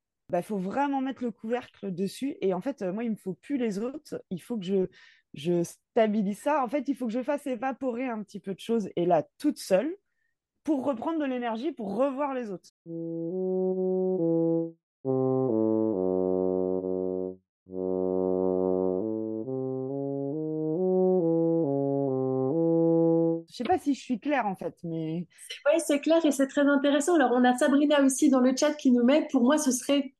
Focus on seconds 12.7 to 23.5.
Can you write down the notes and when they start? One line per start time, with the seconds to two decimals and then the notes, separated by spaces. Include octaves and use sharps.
12.87 E3
13.31 F#3
13.74 F#3
14.19 E3
15.06 C3
15.50 A2
15.94 F#2
16.81 F#2
17.69 F#2
19.01 A2
19.45 C3
19.89 C#3
20.33 D#3
20.77 F#3
21.20 E3
21.64 C#3
22.08 C3
22.53 E3